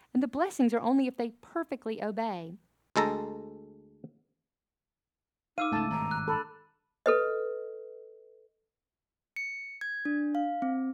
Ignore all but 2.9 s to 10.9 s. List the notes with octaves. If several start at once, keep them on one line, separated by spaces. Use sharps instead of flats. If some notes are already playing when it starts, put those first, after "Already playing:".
D2 G#3 A4 A#5
D#4 F5 D6 E6 D#7
C#2 G#2 A3 A5
G#1 G2 B2 A#5
F#6
A4 B5
A4 B4 D#5
C#7
G#6
D4
F5
C4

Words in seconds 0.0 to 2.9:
And the blessings are only if they perfectly obey.